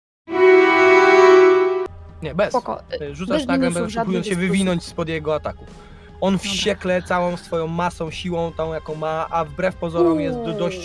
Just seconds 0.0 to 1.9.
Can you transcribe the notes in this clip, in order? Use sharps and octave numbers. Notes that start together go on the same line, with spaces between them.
E4 F#4 G4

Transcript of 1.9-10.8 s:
Nie, bez. Spoko. E, Rzucasz Bez próbując się wywinąć spod jego ataku. On wściekle całą swoją masą, siłą, tą jaką ma, a wbrew pozorom jest do, dość